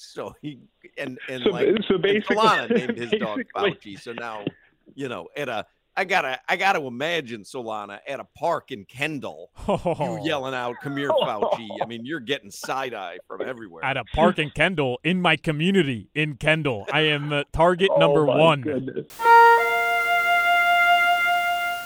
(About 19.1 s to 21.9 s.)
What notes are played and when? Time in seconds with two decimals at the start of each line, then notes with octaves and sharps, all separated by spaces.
19.21 A#4
19.64 F5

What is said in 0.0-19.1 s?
So he and and So- like so and basically- Solana named his dog basically- Fauci. So now you know at a I gotta I gotta imagine Solana at a park in Kendall, you yelling out "Come here, Fauci." I mean, you're getting side eye from everywhere. At a park in Kendall, in my community in Kendall, I am uh, target Oh, number my one. goodness.